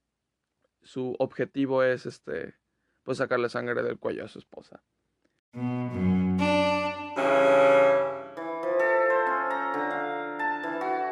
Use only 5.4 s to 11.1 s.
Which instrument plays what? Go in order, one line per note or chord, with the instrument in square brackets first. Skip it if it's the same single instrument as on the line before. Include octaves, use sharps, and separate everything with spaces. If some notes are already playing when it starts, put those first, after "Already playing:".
[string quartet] B2
F#2
D4
[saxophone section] G2 C#3 E3 C#4
[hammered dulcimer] E3
F3
A4
C5
C#4
A#5
D3
F5
A5
E3
F#4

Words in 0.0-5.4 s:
su objetivo es este, pues sacarle sangre del cuello a su esposa.